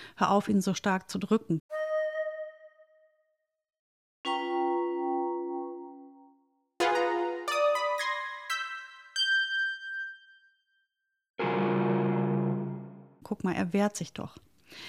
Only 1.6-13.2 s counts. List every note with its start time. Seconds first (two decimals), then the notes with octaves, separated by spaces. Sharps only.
1.71 D#5
4.25 C#4 F4 B4 G5 A#5 C#6
6.80 F4 G#4 B4 F#5
6.95 A#5
7.48 D5 D#6
7.75 B5
7.98 C6 G#6 A#6
8.50 E6 G6 B6
9.16 G6
11.39 C#3 G3 F4 F#4 G#4 A#4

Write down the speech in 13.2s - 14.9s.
Guck mal, er wehrt sich doch